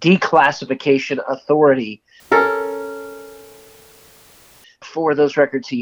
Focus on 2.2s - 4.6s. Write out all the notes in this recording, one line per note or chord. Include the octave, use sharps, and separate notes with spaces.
C#4 A4 A#4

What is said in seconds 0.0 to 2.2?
declassification authority